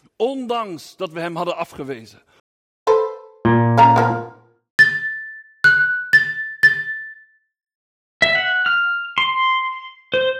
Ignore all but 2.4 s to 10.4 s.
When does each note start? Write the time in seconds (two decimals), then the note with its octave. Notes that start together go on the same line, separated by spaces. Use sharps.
2.87 A4 B4 C5
3.45 A#2
3.78 C#4 F5 A#5
3.96 F3 A#3 B3
4.79 A6
5.64 F#6
6.13 A6
6.63 A6
8.22 E5
8.35 F#5
8.66 F6
9.18 C6
10.14 C5